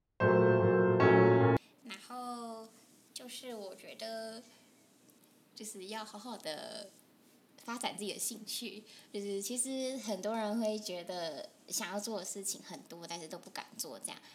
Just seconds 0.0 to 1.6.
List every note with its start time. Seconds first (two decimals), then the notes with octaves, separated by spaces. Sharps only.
0.20 A#2 F#3 A3 C5
0.60 A#2 F#3 A3
1.00 A#2 F#3 A3 C#4 C#5
1.40 A#2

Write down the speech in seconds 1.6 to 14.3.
然后就是我觉得，就是要好好的发展自己的兴趣。就是其实很多人会觉得想要做的事情很多，但是都不敢做这样。